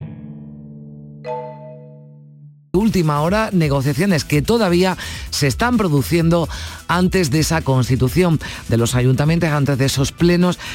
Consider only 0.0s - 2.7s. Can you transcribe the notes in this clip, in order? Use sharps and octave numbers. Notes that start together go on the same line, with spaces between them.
D3 E3 A3
B4 D#5 A5